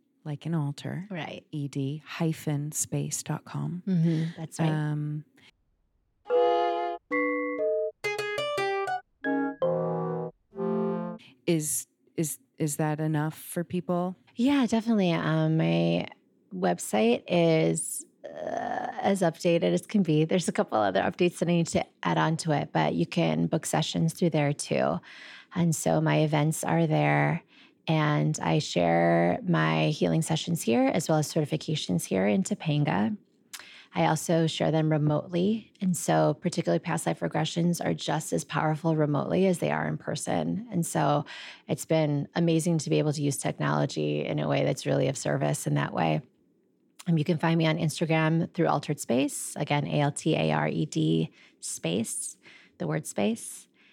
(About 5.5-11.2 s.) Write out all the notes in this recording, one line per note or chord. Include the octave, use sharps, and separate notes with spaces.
F4 G#4 B4
D4 B4 C#6 B6 C7
A4 D#5
G#4
G#4
D5
G4
F#5
D#3 G#3 C#4 G#6
B2 D#3 E3 C5
F3 A3 G4